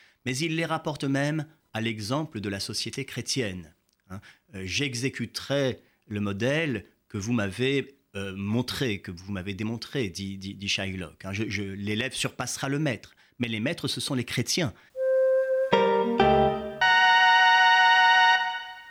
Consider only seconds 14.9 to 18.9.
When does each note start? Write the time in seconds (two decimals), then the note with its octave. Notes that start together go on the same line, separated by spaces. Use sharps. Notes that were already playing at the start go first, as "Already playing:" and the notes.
14.96 C5
15.73 G3 A#4
16.03 A#3
16.20 C#2 A3 G4 D#5
16.81 F#5 A#5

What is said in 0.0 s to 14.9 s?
mais il les rapporte même à l'exemple de la société chrétienne. Hein. J'exécuterai le modèle que vous m'avez euh, montrer, que vous m'avez démontré, dit, dit, Shylock. Hein. L'élève surpassera le maître. Mais les maîtres, ce sont les chrétiens